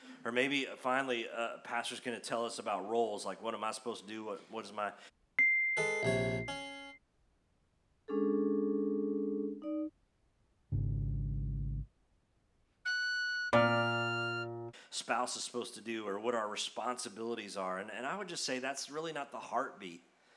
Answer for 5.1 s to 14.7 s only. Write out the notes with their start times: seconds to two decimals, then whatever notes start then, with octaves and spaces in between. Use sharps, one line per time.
5.39 C7
5.77 G#3 A4 B4
6.03 A#1 C3 C#5
6.48 C#4
8.08 G#3 C#4 D4 G#4 A4
9.62 D#4 D5
10.72 G#1 G#2 C#3
12.85 F#6
13.53 A#2 D5 F6